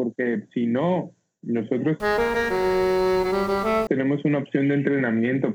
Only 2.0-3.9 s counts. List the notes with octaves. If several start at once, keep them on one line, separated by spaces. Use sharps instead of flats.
G#3
A#3
A#3
F#3
F#3
G3
G3
A3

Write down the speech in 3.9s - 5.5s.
tenemos una opción de entrenamiento,